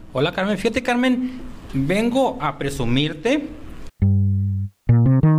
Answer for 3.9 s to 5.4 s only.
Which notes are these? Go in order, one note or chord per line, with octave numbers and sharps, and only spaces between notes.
G2
A#2
C3
D#3